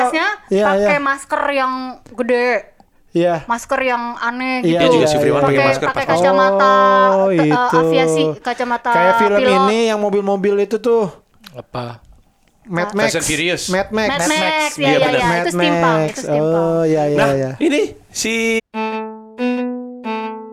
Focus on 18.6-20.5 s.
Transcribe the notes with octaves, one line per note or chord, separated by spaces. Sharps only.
A3
B3
A3